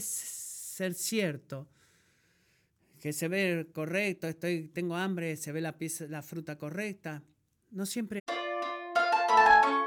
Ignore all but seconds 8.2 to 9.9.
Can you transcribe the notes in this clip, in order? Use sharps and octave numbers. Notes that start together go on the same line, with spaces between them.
F4 D5
F4
F4 F5
A5
A3 B5
A5
G#5
C#4 C#6